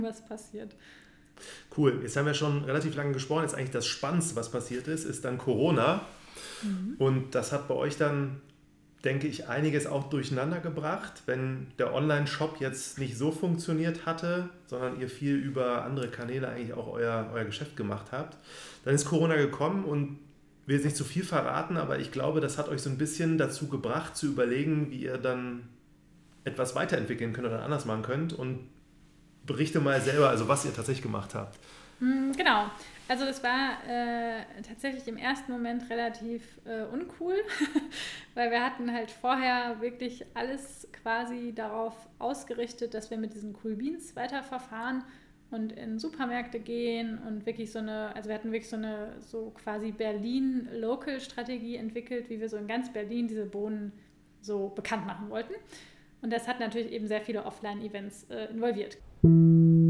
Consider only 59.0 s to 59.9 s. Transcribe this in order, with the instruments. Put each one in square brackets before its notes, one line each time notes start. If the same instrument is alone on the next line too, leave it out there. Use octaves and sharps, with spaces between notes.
[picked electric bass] E3